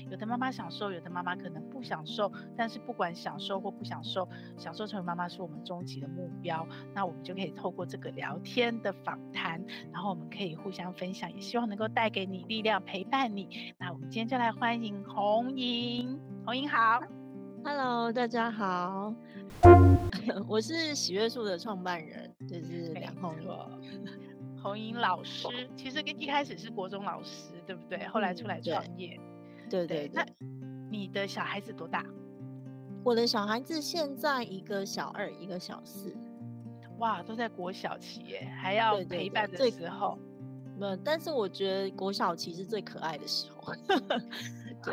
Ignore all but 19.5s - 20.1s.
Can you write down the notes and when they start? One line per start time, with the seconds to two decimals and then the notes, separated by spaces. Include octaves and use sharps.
19.64 F#2 F4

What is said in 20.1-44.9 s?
我是喜悦树的创办人，就是梁红英。红英老师其实跟一开始是国中老师，对不对？后来出来创业，对对，对，对。那你的小孩子多大？我的小孩子现在一个小二，一个小四。哇，都在国小期耶，还要陪伴的时候。没，但是我觉得国小期是最可爱的时候。